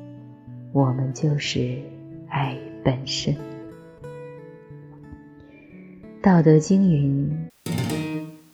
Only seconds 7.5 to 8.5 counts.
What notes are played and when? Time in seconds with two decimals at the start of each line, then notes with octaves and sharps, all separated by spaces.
7.66 E2
7.72 A#2
7.78 C3
7.84 A#2
7.90 D#3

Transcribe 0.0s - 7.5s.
我们就是爱本身。《道德经》云